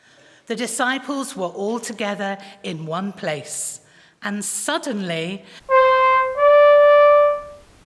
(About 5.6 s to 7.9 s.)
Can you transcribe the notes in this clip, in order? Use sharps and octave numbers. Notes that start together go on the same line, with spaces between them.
C5
D5